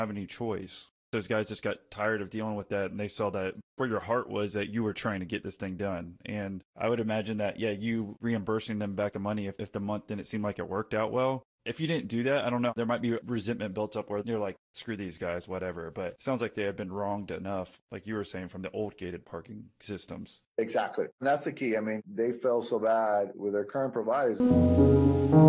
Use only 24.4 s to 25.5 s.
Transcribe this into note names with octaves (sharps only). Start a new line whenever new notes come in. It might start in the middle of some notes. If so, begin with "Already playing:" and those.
Already playing: B3
F2
C#3
C#3
D#3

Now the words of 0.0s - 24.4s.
have any choice. Those guys just got tired of dealing with that and they saw that where your heart was that you were trying to get this thing done. And I would imagine that, yeah, you reimbursing them back the money if, if the month didn't seem like it worked out well if you didn't do that, I don't know. There might be resentment built up where you're like, screw these guys, whatever. But sounds like they have been wronged enough, like you were saying, from the old gated parking systems. Exactly. And that's the key. I mean, they felt so bad with their current providers.